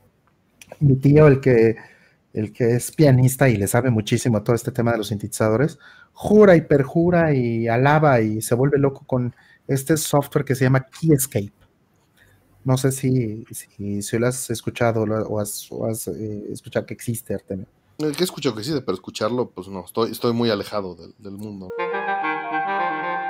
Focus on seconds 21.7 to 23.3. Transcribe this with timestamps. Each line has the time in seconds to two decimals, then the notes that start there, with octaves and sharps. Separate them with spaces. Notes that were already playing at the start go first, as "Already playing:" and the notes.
Already playing: A#4
21.79 F3
21.93 G3 G#5
22.07 G3 G5
22.23 D#3 G#5
22.43 F5
22.52 D#3 G5
22.67 G3
22.79 F3
22.90 D#3
23.02 F3
23.12 G5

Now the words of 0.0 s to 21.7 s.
mi tío, el que, el que es pianista y le sabe muchísimo todo este tema de los sintetizadores, jura y perjura y alaba y se vuelve loco con este software que se llama Keyscape. No sé si, si, lo has escuchado o has, eh, escuchado que existe, Artemio. El que escucho que sí, pero escucharlo, pues no, estoy, estoy muy alejado del, mundo.